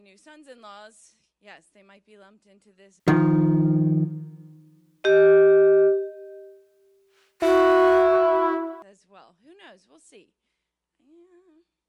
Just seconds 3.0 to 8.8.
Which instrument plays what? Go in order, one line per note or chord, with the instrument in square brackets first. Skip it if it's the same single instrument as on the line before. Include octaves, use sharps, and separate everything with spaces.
[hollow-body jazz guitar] D#3 F3
[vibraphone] G4 D#5
[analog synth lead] E4 [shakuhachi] F#4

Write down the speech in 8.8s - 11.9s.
as well. Who knows? We'll see. Yeah.